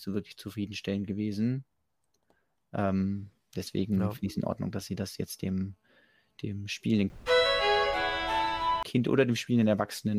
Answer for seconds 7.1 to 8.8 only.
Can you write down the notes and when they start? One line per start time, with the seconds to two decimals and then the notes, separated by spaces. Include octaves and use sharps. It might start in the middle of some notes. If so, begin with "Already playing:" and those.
7.26 B4 E5
7.44 C#5
7.61 G#4
7.93 E4 F#5
8.27 A5
8.60 B5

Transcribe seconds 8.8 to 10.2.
Kind oder dem spielenden Erwachsenen